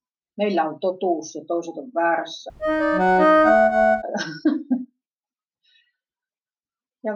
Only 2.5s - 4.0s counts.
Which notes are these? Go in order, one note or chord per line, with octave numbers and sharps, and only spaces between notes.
D#5
D#4
D5
F#3
F#5
D#4 D#5
A3 F#5
A3 F#5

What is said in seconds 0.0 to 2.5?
meillä on totuus ja toiset on väärässä.